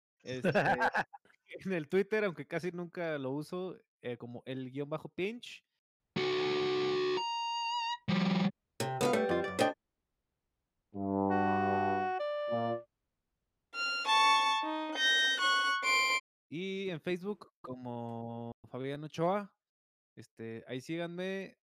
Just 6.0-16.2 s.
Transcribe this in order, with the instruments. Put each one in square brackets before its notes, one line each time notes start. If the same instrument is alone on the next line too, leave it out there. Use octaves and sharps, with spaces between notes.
[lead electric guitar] F#4 A4
A#5
F3 G3
[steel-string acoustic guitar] C3
[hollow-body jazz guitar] C#2 [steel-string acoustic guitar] B3 F#4 F5
[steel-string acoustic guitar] G3 [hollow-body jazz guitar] A3
[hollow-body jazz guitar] F2 F4
F#2 D5
[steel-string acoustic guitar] C3 D4 [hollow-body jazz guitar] C5 D#5 G5
[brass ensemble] G2
[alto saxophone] F#4
D5
[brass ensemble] A#2
[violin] F6
A5 C#6
D#4
G6 A#6
C#6 F#6
C6 D7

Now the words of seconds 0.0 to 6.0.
Este, en el Twitter, aunque casi nunca lo uso, eh, como el guion bajo pinch.